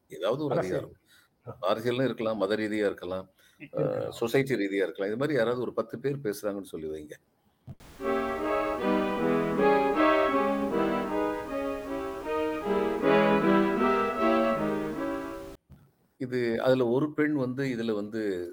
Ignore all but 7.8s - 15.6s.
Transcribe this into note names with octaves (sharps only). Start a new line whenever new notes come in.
A#3 C#4 G4 C#5 E5
D#4 G#4 C#5 E5
G3 B3 D#4 G4 B4
E3 G#3 B3
G3 C#4 G#4
D#4 G4 C#5 E5
G#3 C#4 G4
D#3 G3 B3 E4
D#4 G#4 B4
C#4 G#4 D#5
C#4 E4 G4
D#4 A#4 D#5
G3 A#3 E4 G#4
E3 G#3 C#4 G#4 B4
G3 B3 E4
G#3 B3 G4 A#4 E5
A#3 E4 G4 C#5 E5
D#3 G#3 D#4 G4
C#4 E4 G4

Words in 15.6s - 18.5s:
இது அதுல ஒரு பெண் வந்து இதுல வந்து